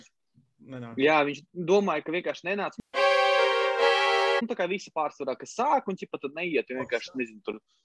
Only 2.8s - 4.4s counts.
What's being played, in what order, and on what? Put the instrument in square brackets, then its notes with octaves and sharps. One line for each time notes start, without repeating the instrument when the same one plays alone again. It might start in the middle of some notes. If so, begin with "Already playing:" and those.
[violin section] G4 C#5 G5 [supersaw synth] C5
[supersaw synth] A#4
[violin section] G4 C#5 E5 G#5 [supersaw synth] A#4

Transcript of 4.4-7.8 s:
Nu, tā kā visi pārsvarā, kas sāk, un viņš pat neiet. Vienkārši nezinu, tur.